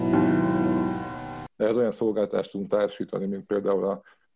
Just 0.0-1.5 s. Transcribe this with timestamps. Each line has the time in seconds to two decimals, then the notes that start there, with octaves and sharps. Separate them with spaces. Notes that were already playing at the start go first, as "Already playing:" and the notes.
Already playing: G#2 B2 F#3 B3 E4
0.13 D#2 D#3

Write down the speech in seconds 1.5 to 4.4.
Ez olyan szolgáltást tudunk társítani, mint például a